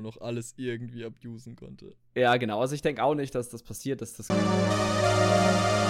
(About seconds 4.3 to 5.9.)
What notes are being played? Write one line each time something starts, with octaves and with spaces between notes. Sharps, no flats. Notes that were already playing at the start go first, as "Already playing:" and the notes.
Already playing: G#2 F#3 D5
D#5
F5
F5